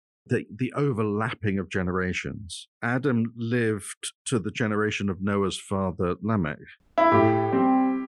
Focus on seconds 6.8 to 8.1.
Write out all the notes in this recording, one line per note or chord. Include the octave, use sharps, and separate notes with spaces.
E4
A2 G4
G3 C4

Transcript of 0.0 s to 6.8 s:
the, the overlapping of generations. Adam lived to the generation of Noah's father, Lamech,